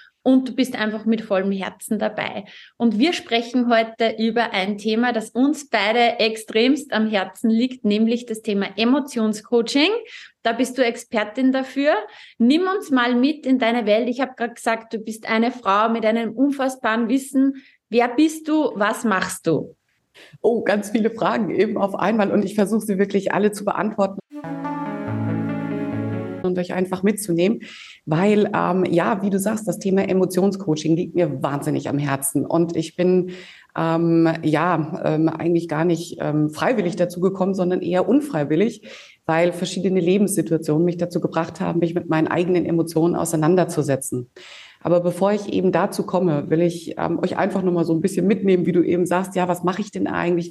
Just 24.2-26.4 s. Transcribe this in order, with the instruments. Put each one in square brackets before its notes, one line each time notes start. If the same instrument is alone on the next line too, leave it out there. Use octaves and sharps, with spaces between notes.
[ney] D4
[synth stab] E3 [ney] C#4
[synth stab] D4
G#3
A2
E3
D4
G#3
A2
F#3